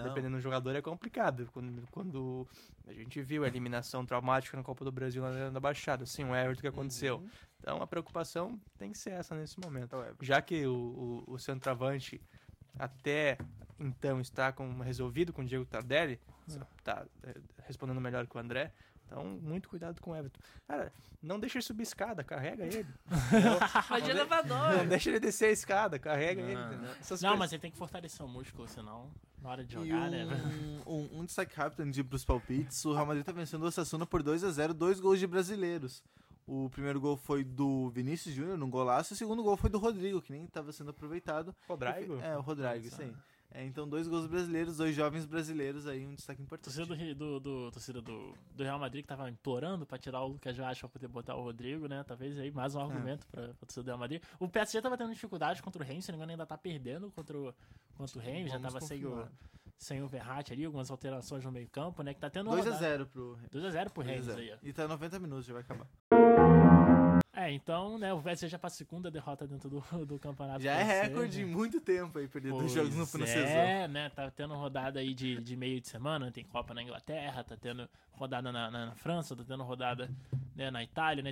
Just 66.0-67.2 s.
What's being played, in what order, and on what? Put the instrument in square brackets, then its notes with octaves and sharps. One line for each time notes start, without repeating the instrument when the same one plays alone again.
[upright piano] A#3
E2
F2
F2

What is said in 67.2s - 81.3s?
É, então, né, o PSG já pra segunda derrota dentro do, do campeonato. Já é recorde né? em muito tempo aí, perder dois jogos no francesão. É, né? Tá tendo rodada aí de, de meio de semana, tem Copa na Inglaterra, tá tendo rodada na, na, na França, tá tendo rodada né, na Itália, né?